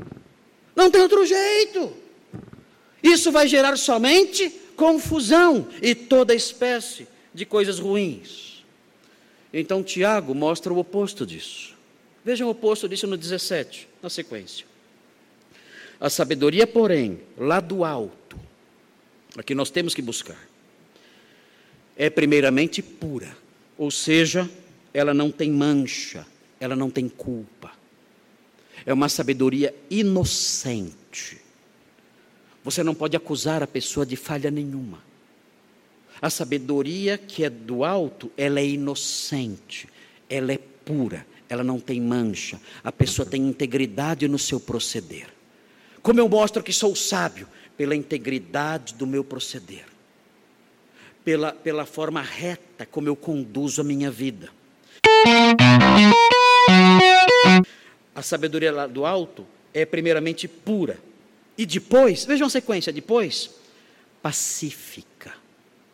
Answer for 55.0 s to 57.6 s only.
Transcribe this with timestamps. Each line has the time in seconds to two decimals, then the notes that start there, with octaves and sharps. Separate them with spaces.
55.06 A4
55.26 A#3
55.60 B2
55.80 C2
55.97 G#3
56.11 A#4
56.32 B4
56.68 F#3
57.00 F#4
57.29 B4
57.45 F#3